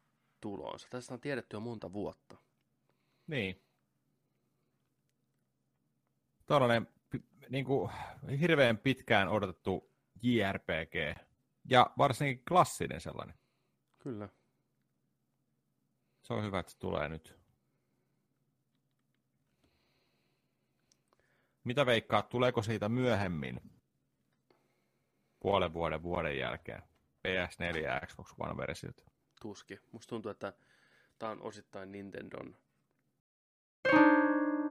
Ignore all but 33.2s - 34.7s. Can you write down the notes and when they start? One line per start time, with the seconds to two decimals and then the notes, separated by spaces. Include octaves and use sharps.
33.85 C5
33.88 C#5
33.92 D#4
33.96 D4